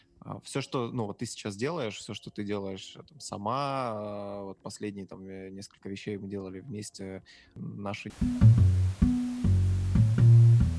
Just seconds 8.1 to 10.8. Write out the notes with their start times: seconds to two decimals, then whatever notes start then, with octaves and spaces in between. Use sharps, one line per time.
8.21 B3
8.41 A2
8.58 F#2
9.02 B3
9.44 F#1
9.95 A2
10.18 A#2
10.60 E2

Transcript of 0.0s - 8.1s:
а, все, что, ну, вот ты сейчас делаешь, все, что ты делаешь там, сама, а, вот последние там э, несколько вещей мы делали вместе, наши